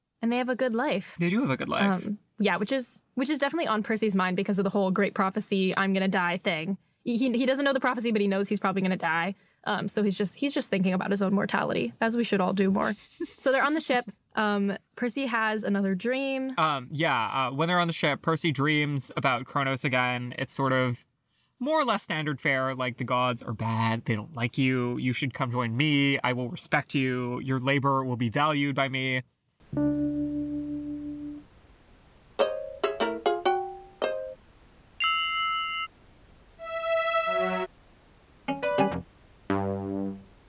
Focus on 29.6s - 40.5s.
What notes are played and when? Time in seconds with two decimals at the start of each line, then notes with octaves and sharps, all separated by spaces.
29.73 C#2 D4
32.39 C5 C#5 D#5
32.83 G#4 C#5 E5
33.00 A3 E4 A#4
33.26 F4 G#4
33.45 F#4 G5
34.02 C5 D#5
35.00 E6 C7 F7
36.58 E5
37.25 F#3
38.48 C#4
38.63 B4 D5
38.78 C#3 G3 G#5
38.92 F1
39.50 G2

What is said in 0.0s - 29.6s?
And they have a good life. They do have a good life. Um, yeah, which is which is definitely on Percy's mind because of the whole great prophecy, I'm gonna die thing. He he doesn't know the prophecy, but he knows he's probably gonna die. Um, so he's just he's just thinking about his own mortality, as we should all do more. so they're on the ship. Um, Percy has another dream. Um, yeah, uh, when they're on the ship, Percy dreams about Kronos again. It's sort of more or less standard fare, like the gods are bad, they don't like you, you should come join me, I will respect you, your labor will be valued by me.